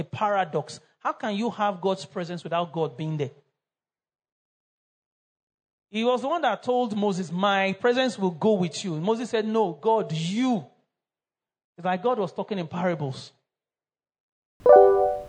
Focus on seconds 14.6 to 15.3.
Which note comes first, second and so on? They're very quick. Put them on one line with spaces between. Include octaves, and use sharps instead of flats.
B4 D5 F#5 G4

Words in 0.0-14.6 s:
paradox. How can you have God's presence without God being there? He was the one that told Moses, My presence will go with you. Moses said, No, God, you. It's like God was talking in parables.